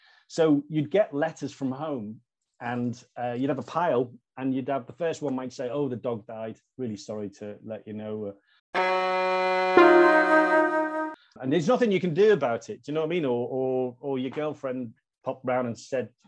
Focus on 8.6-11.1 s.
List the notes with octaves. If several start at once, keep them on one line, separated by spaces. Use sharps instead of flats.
F#3
D#4 F4